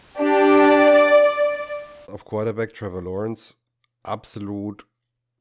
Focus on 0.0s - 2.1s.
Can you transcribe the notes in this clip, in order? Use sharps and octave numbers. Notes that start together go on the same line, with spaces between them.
D4 G4 D5